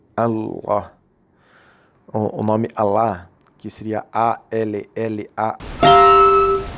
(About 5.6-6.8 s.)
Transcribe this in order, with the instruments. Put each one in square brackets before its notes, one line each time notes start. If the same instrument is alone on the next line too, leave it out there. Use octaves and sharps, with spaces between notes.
[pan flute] G4 [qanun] F5 A#5 C6 [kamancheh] E6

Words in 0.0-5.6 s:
Allah. O, nome Allah, que seria A-L-L-A-H,